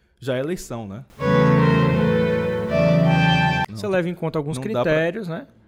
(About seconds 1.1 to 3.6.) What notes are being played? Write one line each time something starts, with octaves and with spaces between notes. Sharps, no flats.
E2 C#3 F#3 A3 B4 C#5
A#4 C5
A2 F#3 A3 A4 B4
E2 C#3 F#3 D5 E5
G5 A5